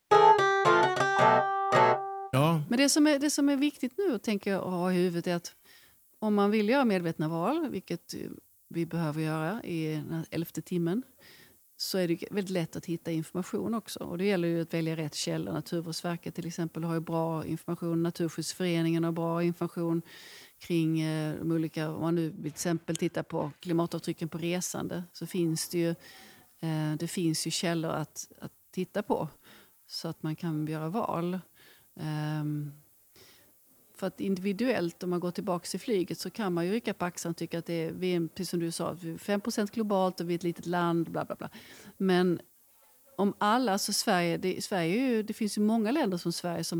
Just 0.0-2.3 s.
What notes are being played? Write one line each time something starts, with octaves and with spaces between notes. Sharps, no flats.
A2 E3 A3 G#4
G4
A2 E3 A3 F4
F#4
F#4
G4
B2 F#3 A3
B2 F#3 A3